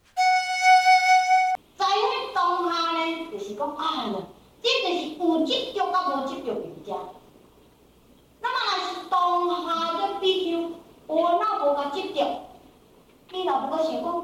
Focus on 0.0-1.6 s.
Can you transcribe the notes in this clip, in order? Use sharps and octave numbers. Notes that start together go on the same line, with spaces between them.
F#5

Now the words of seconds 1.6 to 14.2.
在那当下呢，就是讲啊，这就是有执着甲无执着比较。那么若是当下的比丘，我若无甲执着，你若不过想讲，